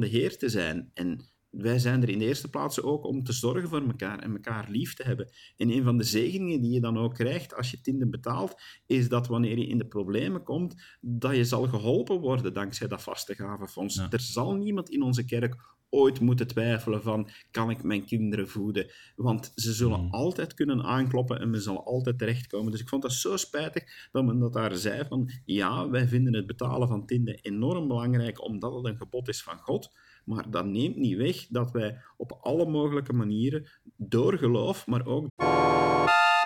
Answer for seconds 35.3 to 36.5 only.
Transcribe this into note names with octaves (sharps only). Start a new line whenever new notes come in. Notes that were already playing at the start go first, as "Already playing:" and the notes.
E2 B2 D3 F4 C#6
F5 A5 D#6 F6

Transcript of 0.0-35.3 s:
de Heer te zijn. En wij zijn er in de eerste plaats ook om te zorgen voor elkaar en elkaar lief te hebben. En een van de zegeningen die je dan ook krijgt als je tinden betaalt, is dat wanneer je in de problemen komt, dat je zal geholpen worden dankzij dat vaste gavenfonds. Er zal niemand in onze kerk ooit moeten twijfelen van, kan ik mijn kinderen voeden? Want ze zullen hmm. altijd kunnen aankloppen en men zal altijd terechtkomen. Dus ik vond dat zo spijtig dat men dat daar zei van, ja, wij vinden het betalen van tinden enorm belangrijk, omdat het een gebod is van God. Maar dat neemt niet weg dat wij op alle mogelijke manieren, door geloof, maar ook